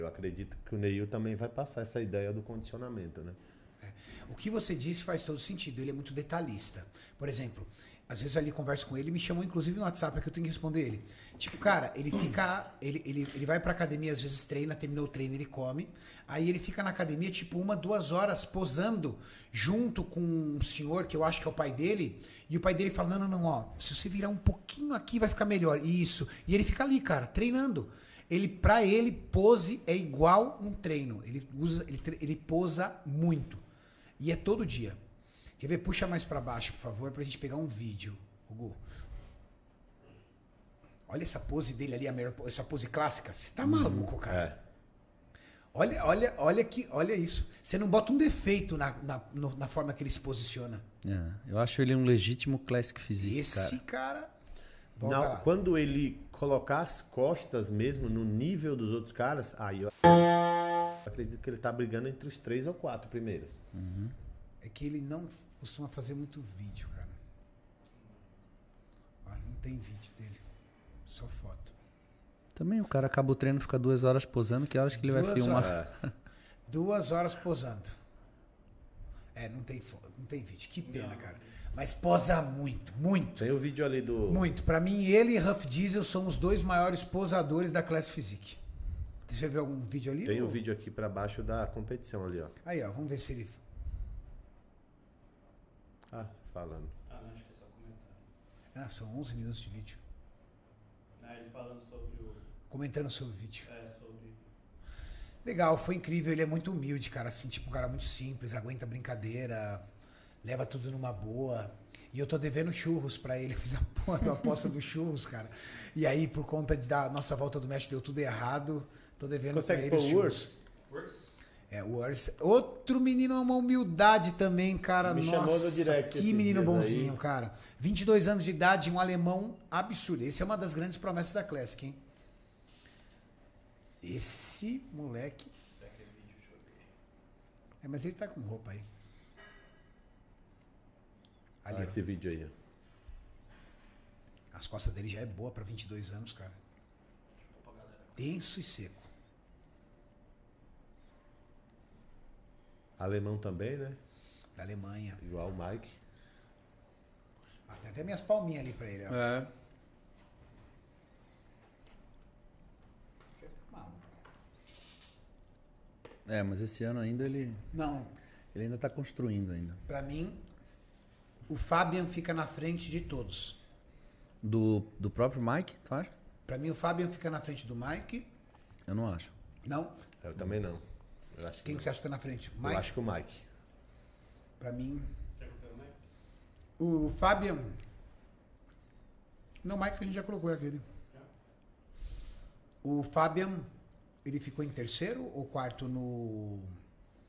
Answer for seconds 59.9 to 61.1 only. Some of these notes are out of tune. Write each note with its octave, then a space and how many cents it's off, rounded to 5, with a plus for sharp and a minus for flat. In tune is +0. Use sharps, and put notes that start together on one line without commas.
F3 -30